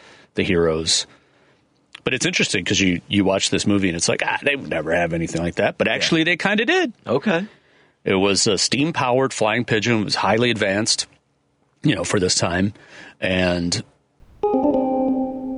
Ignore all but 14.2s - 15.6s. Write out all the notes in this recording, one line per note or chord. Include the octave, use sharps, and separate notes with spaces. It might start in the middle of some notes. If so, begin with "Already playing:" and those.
G#4
C4
D4
C4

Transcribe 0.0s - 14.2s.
the heroes. But it's interesting because you you watch this movie and it's like ah they would never have anything like that, but actually they kind of did. Okay. It was a steam powered flying pigeon. It was highly advanced, you know, for this time, and